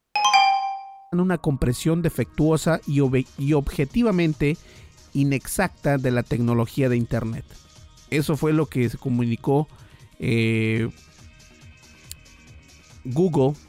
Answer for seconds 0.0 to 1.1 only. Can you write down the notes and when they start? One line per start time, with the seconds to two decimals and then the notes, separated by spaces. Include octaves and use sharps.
0.16 G#5
0.25 C6
0.34 G5